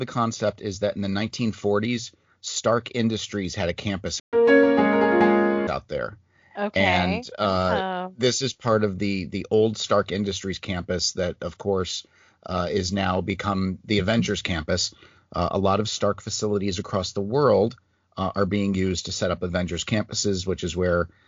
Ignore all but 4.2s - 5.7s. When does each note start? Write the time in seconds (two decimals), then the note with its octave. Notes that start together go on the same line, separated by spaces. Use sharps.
4.33 A#3 A#4
4.47 C#4 C#5
4.63 A#3 A#4
4.77 G#3 G#4
4.93 A#4
5.01 G#4
5.11 F4
5.21 G#3 G#4